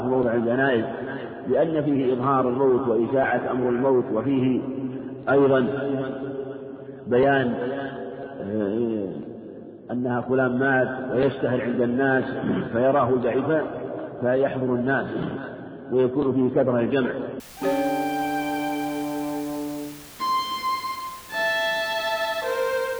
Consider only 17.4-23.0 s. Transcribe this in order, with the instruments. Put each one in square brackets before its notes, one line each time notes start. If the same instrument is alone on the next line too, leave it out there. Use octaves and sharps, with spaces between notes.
[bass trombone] D3 [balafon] C#4 G4 C#5 [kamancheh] G5
[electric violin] C6
E5 A5
A#4 C5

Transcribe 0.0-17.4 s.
موضع الجنائز لأن فيه إظهار الموت وإشاعة أمر الموت وفيه أيضا بيان أنها فلان مات ويشتهر عند الناس فيراه ضعيفا فيحضر الناس ويكون فيه كثرة الجمع.